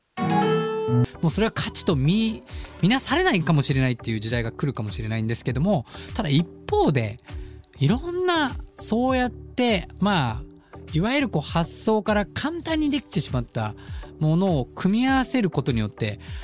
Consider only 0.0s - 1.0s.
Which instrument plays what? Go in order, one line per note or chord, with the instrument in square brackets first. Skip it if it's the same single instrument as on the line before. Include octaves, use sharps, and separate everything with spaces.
[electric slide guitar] E3 G3 A#3 [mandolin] F#4
[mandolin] G#4
A4
[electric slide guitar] B2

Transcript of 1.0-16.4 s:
もうそれは価値と見、見なされないかもしれないっていう時代が来るかもしれないんですけども、ただ一方で、いろんな、そうやって、まあ、いわゆるこう発想から簡単にできてしまったものを組み合わせることによって、